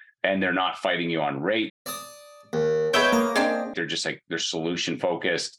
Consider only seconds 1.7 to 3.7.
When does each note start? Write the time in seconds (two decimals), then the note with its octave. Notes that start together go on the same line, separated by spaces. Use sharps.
1.86 D5 A5 D#6
2.53 D#2
2.93 G#3 B3 B4 C#5 E5 G6 D7
3.12 A#3 D#5
3.36 G#3 C4 D4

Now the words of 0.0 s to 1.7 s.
and they're not fighting you on rate.